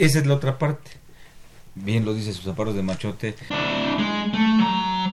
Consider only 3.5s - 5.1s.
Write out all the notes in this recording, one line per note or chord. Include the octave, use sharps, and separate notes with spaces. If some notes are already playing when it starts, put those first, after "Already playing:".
D4 E4
G#3
A3
F#3 A#5